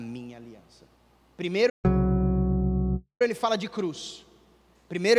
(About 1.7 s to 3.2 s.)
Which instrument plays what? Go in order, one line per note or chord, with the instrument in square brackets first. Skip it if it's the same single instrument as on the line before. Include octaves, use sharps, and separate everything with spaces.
[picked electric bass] C2 C#3 F#3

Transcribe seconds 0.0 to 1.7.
minha aliança. Primeiro